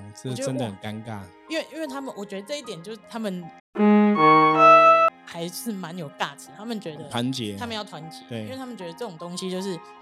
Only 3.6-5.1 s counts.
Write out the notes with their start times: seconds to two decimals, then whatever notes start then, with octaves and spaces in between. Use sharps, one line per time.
3.77 G#3
4.17 D#3 C#6
4.58 E5